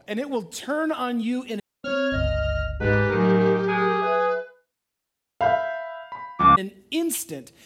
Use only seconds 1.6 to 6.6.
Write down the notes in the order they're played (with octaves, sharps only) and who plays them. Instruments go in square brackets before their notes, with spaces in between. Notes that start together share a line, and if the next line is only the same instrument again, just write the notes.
[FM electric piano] C4 [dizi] C#5 [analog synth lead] F6
[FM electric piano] G1 C#2 [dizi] D#5
[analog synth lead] G#2 [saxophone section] G3 B4 [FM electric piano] D#4 G#4 [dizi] G4
[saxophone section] F#2 D#3 [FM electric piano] A2 F#3 [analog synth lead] A#4
[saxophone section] G#4
[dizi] B4 [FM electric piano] E5
[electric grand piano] E5 B5 G6 [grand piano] F5
[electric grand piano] B5
[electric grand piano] C#2 F3 [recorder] D6